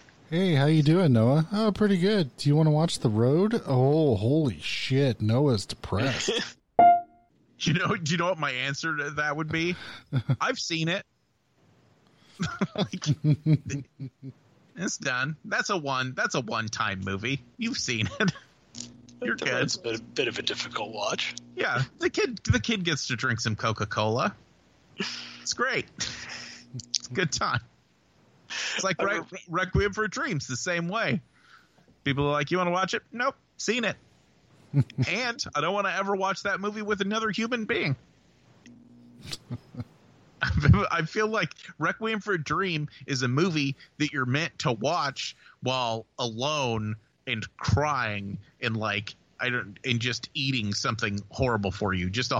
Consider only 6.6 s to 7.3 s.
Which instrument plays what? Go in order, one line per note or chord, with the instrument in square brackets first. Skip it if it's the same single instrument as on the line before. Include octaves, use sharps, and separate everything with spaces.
[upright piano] F5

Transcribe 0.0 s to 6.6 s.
Hey, how you doing, Noah? Oh, pretty good. Do you want to watch The Road? Oh, holy shit, Noah's depressed.